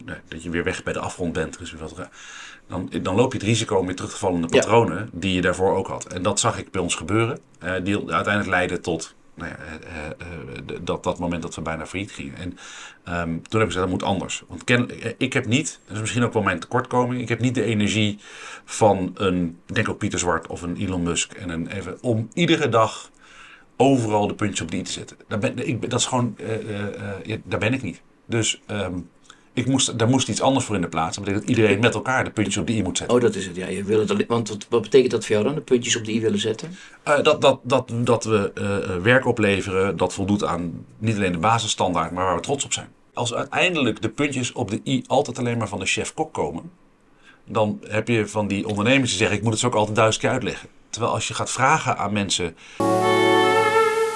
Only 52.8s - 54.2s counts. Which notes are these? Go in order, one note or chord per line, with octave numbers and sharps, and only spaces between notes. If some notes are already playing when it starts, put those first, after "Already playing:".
Already playing: A2 F#3 C#4 F#4
A4